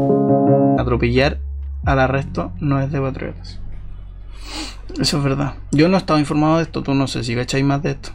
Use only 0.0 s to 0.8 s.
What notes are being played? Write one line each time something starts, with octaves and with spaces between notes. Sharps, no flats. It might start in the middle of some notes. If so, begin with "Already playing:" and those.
Already playing: C#2 C#3
G#3
C#3
C#3